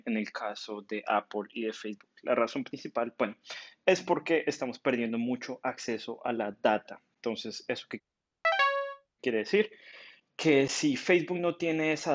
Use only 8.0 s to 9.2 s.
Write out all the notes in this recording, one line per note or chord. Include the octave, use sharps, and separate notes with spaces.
E5
G5
C#5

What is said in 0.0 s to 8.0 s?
en el caso de Apple y de Facebook. La razón principal, bueno, es porque estamos perdiendo mucho acceso a la data. Entonces, ¿eso qué